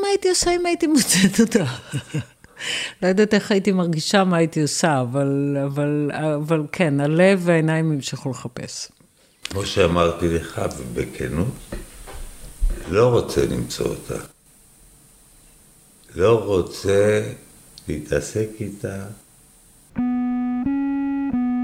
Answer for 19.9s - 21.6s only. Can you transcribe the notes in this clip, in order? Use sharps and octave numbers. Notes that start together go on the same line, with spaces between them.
B3
C#4
B3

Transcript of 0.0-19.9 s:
מה הייתי עושה אם הייתי מוצאת אותה. לא יודעת איך הייתי מרגישה, מה הייתי עושה, אבל, אבל, אבל כן, הלב והעיניים המשיכו לחפש. כמו שאמרתי לך, ובכנות, לא רוצה למצוא אותה. לא רוצה להתעסק איתה.